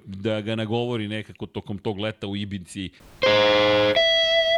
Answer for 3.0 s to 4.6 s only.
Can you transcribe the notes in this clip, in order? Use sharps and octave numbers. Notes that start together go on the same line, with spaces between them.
G#4 C5
E5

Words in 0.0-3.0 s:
da ga nagovori nekako tokom tog leta u Ibici,